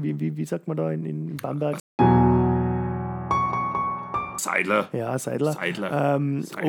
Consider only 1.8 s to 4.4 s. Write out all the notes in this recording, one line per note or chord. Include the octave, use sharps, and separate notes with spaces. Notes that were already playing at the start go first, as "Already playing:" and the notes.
E2 B2 F#3 G#5
C#6
C#6
C#6
D6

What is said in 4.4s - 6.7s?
Seidler. Ja, Seidler. Seidler. Ähm, Seidler.